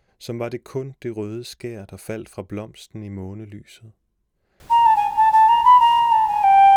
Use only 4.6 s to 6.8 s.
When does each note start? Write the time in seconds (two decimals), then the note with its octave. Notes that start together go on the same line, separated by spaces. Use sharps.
4.70 A#5
4.86 A5
4.96 G#5
5.17 A5
5.33 A5
5.48 A#5
5.64 B5
5.80 A#5
6.12 A5
6.28 G#5
6.43 G5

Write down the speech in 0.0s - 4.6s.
som var det kun det røde skær, der faldt fra blomsten i månelyset.